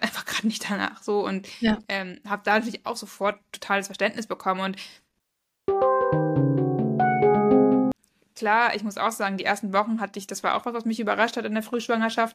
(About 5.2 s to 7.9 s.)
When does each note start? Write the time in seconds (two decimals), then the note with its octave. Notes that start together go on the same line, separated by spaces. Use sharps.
5.68 G4
5.82 C5
6.01 B4
6.12 D#3
6.36 C#3
6.58 F#4
6.79 A3
7.00 F#5
7.22 G#4
7.34 G#3
7.51 C4
7.72 C4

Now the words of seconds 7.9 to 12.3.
klar, ich muss auch sagen, die ersten Wochen hatte ich, das war auch was, was mich überrascht hat in der Frühschwangerschaft.